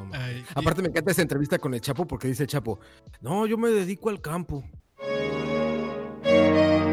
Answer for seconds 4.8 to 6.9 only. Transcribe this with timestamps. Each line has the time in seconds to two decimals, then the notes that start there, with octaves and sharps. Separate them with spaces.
5.01 D#2 C#3 G#3 C#5
6.24 F#2 D#3 A#3 C#5
6.55 D#5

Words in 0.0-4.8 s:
No, man. Ay, y- Aparte me encanta esa entrevista con el Chapo porque dice el Chapo, no, yo me dedico al campo,